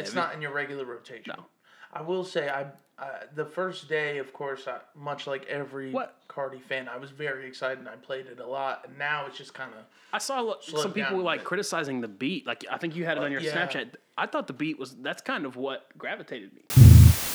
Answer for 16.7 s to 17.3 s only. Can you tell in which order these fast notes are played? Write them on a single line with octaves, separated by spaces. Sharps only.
C3 A2 E2